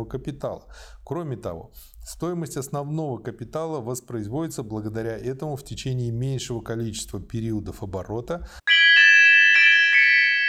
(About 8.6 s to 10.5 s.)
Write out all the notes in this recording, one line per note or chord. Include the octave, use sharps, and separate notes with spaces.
G#6 B6 D7 F#7 G7
G#6 A6 E7
E7
G#6 A6 D7 E7 G7
B6 C#7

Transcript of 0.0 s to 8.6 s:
капитала. Кроме того, стоимость основного капитала воспроизводится благодаря этому в течение меньшего количества периодов оборота,